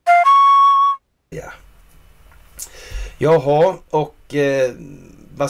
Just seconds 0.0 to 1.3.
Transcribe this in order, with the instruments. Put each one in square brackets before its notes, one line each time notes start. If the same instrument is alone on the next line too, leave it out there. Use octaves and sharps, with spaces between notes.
[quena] F5
C#6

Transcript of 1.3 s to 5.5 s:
ja. Jaha, och eh, vad